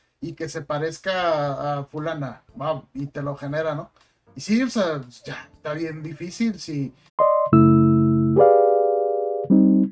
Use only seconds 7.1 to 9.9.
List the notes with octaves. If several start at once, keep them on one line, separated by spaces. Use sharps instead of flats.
D5 D#5 C6
F#2 C#3 A3 E4 E6
G4 G#4 B4 D5 F5
G3 C4 D#4